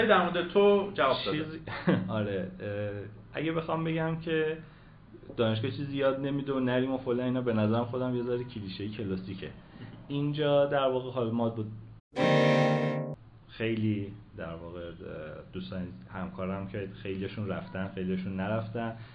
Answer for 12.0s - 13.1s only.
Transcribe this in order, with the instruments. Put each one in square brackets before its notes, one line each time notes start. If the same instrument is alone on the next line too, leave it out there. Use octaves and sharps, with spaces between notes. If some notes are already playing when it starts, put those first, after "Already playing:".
[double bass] D3 A#3 [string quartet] D#3 G3 C4